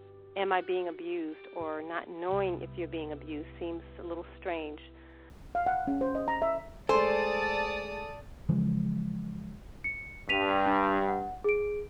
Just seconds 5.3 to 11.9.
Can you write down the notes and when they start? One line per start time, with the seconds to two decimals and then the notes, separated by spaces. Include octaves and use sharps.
5.55 F5
5.66 F#5
5.87 C#4
6.01 C5
6.15 D#5
6.28 A#5
6.42 E5
6.89 G#3 A3 A4 C5 D5 G#5 A5 D#6
8.49 C#3 E3 F3 G#3
9.84 C#7
10.29 G2 B6 D#7 F7
10.66 D4
11.09 F#5
11.44 G#4 D7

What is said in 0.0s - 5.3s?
Am I being abused? or not knowing if you're being abused seems a little strange.